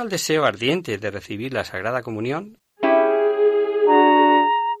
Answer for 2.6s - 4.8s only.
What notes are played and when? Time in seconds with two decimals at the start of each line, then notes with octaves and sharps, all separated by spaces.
2.83 C#4 E4 G4 G#4
3.87 D4 F#4 A#5